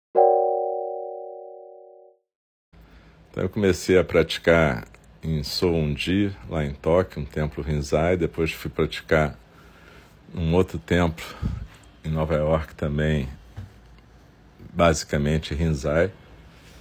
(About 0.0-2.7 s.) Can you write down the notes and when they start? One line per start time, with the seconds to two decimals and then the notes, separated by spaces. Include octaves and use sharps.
0.15 F#4 A#4 C#5 D5 F#5 G5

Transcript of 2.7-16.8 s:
Então eu comecei a praticar em Soundi, lá em Tóquio, um templo Rinzai, depois fui praticar num outro templo em Nova York também, basicamente Rinzai.